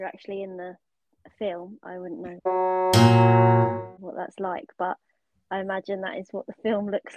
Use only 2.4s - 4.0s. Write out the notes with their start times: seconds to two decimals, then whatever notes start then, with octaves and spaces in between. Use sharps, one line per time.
2.46 F#3
2.93 A#2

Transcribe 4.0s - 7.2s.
what that's like, but I imagine that is what the film looks